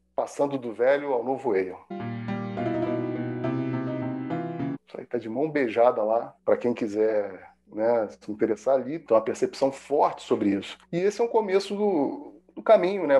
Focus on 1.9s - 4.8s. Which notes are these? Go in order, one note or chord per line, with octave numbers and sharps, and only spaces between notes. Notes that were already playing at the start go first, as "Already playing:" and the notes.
Already playing: G3 F4
A#2
G3
B2 F4
E4
D#4
B2 E4
B2
C3 E4
C3
D#4
C3
E3 F4
C#3